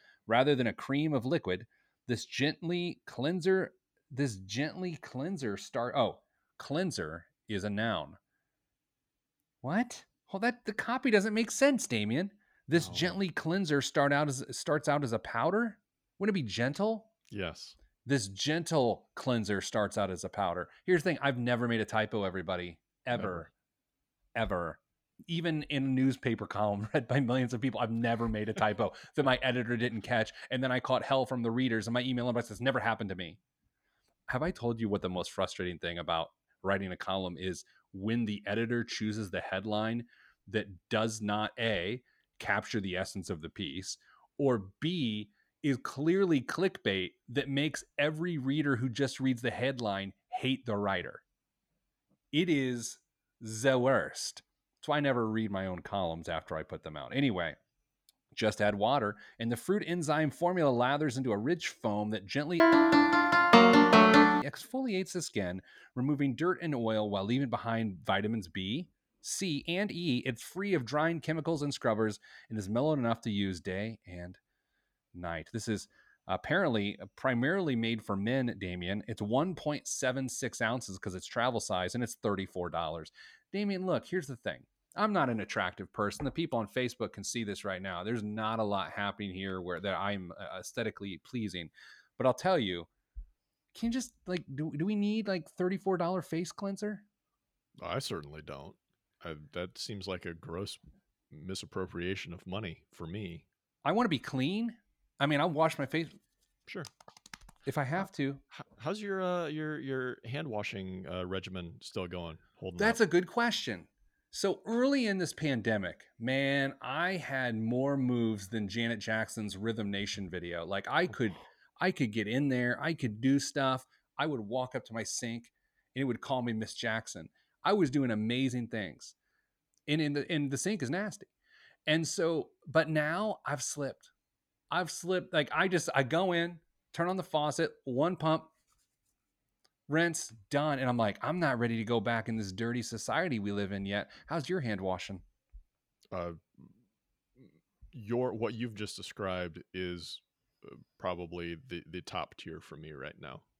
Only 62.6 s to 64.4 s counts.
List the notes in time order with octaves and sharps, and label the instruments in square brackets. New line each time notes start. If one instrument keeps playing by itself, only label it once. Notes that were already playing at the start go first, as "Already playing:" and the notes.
Already playing: [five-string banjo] E4 [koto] F4
[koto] D4
D4
F4
F4
[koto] F#3 [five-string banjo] A#3
[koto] D4
[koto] F#3 [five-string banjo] A3
[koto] D4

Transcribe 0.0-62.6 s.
Rather than a cream of liquid, this gently cleanser, this gently cleanser start. Oh, cleanser is a noun. What? Well, that the copy doesn't make sense, Damian. This Oh. gently cleanser start out as starts out as a powder. Wouldn't it be gentle? Yes. This gentle cleanser starts out as a powder. Here's the thing: I've never made a typo, everybody, ever, ever. Even in a newspaper column read by millions of people, I've never made a typo that my editor didn't catch, and then I caught hell from the readers. And my email inbox has never happened to me. Have I told you what the most frustrating thing about writing a column is when the editor chooses the headline that does not a capture the essence of the piece, or b is clearly clickbait that makes every reader who just reads the headline hate the writer. It is the worst. Why I never read my own columns after I put them out. Anyway, just add water, and the fruit enzyme formula lathers into a rich foam that gently